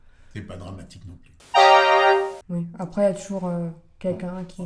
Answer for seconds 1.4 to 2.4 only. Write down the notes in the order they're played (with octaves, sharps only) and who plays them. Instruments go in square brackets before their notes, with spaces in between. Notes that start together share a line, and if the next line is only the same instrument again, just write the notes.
[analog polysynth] G4 C#5 D#5 F5 G5 A#5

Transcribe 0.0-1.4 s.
C'est pas dramatique non plus.